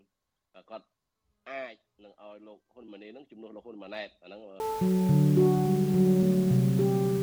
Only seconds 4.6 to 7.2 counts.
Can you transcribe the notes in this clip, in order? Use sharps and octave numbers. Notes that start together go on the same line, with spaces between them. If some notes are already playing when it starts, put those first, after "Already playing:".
Already playing: A4
F#3
D3
F#4
G3
F#3
A3
C3
G4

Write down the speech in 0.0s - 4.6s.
គាត់អាចនឹងឲ្យលោកហ៊ុនម៉ាណែតនឹងជំនួសលោកហ៊ុនម៉ាណែតអាហ្នឹង